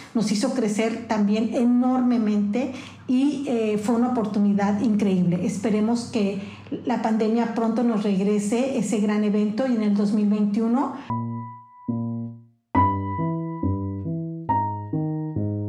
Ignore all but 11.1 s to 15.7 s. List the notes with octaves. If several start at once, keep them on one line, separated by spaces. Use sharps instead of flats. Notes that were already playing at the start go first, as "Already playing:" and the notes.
Already playing: A#2 B5
A#2
G2 B5
E3
G2
E3
G#2 A#5
D#3
G#2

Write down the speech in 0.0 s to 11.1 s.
nos hizo crecer también enormemente y eh, fue una oportunidad increíble. Esperemos que la pandemia pronto nos regrese ese gran evento y en el 2021